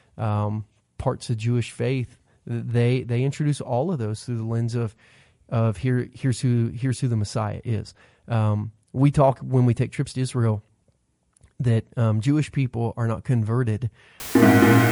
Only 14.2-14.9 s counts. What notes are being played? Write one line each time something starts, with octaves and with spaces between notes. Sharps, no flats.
A#2
G#2
A#2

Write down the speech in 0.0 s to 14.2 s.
um, parts of Jewish faith. They they introduce all of those through the lens of of here here's who here's who the Messiah is. Um, we talk when we take trips to Israel that um, Jewish people are not converted